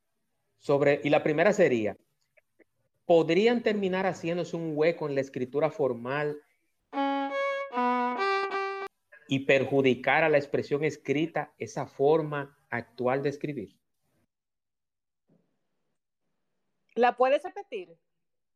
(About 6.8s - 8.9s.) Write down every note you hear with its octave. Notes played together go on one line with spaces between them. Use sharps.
C#4
C#5
B3
G4
G4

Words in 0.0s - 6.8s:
Sobre, y la primera sería, ¿podrían terminar haciéndose un hueco en la escritura formal